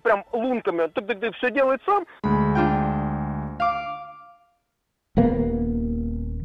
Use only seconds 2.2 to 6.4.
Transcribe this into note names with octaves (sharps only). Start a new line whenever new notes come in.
D2 G#3 B5
D4 F4 G5
F5 D6
D#1 D#2 A#3 B3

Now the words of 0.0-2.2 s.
прям лунками все делает сам.